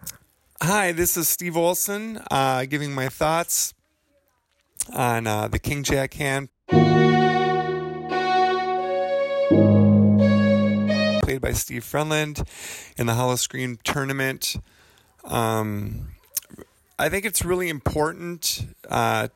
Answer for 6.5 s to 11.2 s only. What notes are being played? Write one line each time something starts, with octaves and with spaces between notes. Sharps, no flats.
D#2 D#3 A#3 F4 F#4
F#4
C#5
G#1 G#2 D#3 G#3
C#5
D#5